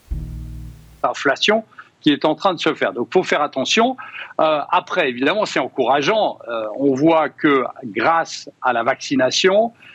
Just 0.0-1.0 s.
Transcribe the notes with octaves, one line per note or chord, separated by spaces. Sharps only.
A#1 D#3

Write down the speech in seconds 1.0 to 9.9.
inflation qui est en train de se faire. Donc, il faut faire attention. Euh, après, évidemment, c'est encourageant. Euh, on voit que grâce à la vaccination,